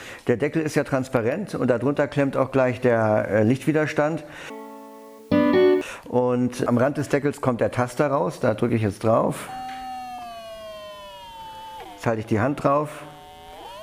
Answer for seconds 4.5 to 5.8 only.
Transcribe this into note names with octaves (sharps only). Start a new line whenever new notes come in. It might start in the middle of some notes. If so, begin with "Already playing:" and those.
Already playing: A3 C#4
B3 D4
D4 F#4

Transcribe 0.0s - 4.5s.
Der Deckel ist ja transparent und darunter klemmt auch gleich der äh, Lichtwiderstand.